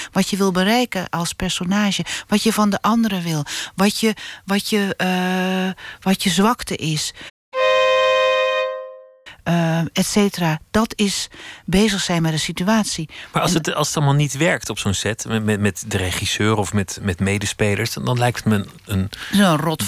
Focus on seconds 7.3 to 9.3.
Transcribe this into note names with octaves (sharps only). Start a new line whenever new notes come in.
C5 D#5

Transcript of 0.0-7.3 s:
Wat je wil bereiken als personage. Wat je van de anderen wil. Wat je, wat je, eh, wat je zwakte is.